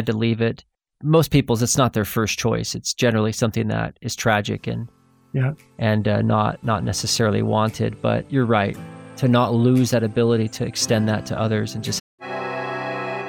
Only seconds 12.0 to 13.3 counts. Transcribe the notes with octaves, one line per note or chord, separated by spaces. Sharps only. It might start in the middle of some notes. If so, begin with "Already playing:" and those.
G2 C3 C4 F#4 E5 G#5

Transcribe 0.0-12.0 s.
to leave it, most people's it's not their first choice. It's generally something that is tragic and Yeah. and uh, not not necessarily wanted. But you're right to not lose that ability to extend that to others and just